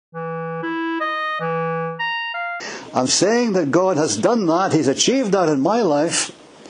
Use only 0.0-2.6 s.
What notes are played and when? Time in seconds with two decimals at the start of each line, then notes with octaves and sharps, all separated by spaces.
0.14 E3
0.63 E4
1.01 D#5
1.41 E3
1.99 A#5
2.34 F5